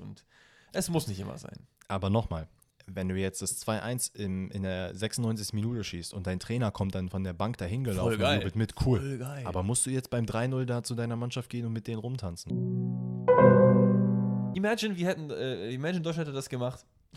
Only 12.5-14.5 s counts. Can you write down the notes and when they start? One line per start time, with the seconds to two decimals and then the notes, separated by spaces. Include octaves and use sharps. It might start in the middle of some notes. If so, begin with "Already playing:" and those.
Already playing: B2 F#3
13.28 B4
13.38 B2 G3 C5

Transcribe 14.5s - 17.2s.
Imagine, wir hätten, äh, Imagine Deutschland hätte das gemacht.